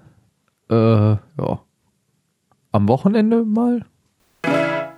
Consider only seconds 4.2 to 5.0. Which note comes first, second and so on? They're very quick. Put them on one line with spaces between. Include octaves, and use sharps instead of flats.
E3 C#3 D4 E4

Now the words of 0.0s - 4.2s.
äh, ja, am Wochenende mal.